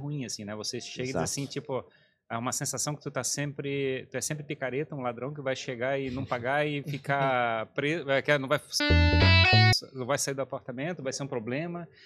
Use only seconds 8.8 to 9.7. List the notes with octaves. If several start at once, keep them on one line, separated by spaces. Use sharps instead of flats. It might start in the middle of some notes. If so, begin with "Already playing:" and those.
Already playing: D4
E2
E2
F#2 E4
F#4
A2